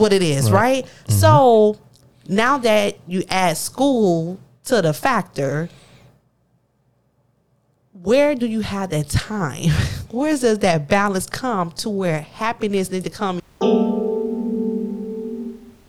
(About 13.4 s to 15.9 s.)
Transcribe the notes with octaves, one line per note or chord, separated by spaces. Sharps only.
G3 G#3 A#3 B3 G4 A4